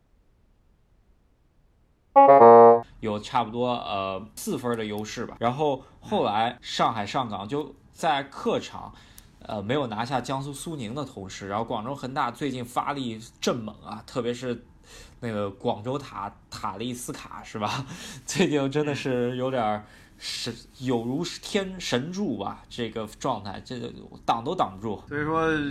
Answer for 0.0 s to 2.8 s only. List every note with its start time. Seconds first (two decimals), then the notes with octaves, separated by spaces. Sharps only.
2.16 C#4
2.28 C#3
2.40 A#2